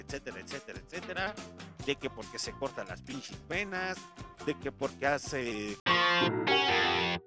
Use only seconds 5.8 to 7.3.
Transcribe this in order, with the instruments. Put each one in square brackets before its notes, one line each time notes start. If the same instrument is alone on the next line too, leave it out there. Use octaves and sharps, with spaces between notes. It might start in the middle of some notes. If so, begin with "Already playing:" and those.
[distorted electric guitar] F3 [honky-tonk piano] C6 C#6 A#6
[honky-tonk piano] B1 A2
[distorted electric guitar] C#4 [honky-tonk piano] G4 A#4 F#5
[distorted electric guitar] F2